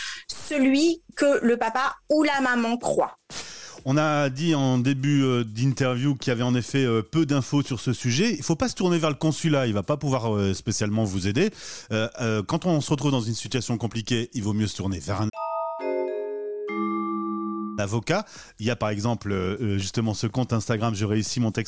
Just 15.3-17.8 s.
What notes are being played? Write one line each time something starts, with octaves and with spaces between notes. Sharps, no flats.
E5 A5 A#5 D#6
C#4 F#4 G#4 C5 D#5 A5
G#4
G#3 E4 D6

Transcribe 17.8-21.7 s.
avocat. Il y a par exemple justement ce compte Instagram, j'ai réussi mon,